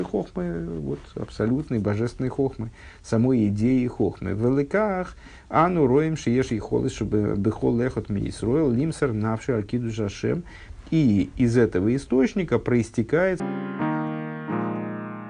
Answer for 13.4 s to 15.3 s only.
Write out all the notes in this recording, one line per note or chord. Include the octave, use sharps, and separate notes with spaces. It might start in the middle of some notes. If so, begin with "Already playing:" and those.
Already playing: C#3 G3 C4 F4
D#3 A#3 D#4
A#2 F3 G#3 D#4